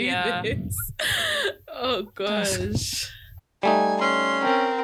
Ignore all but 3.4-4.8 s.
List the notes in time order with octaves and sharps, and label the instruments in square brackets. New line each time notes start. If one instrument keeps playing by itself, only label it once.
[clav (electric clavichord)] G3 A3 D#4 [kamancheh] G#5
[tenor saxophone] C#4 [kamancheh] C6
[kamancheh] C4 A#4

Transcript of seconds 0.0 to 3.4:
Yeah. this oh gosh